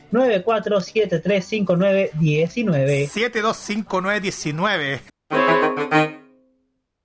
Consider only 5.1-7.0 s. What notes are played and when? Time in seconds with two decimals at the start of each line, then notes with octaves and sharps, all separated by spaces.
5.31 D#3 C4 E4 G#4 C#5
5.47 E3
5.62 D#3
5.77 D3
5.92 D#3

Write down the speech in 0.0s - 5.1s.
9473 5919. 725919.